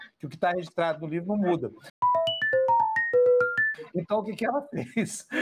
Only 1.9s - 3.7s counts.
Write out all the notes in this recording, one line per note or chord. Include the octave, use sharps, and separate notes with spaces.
B5
E5
F#7
A6
C5
A#5
A5
A#6
B4
B4
F6
A6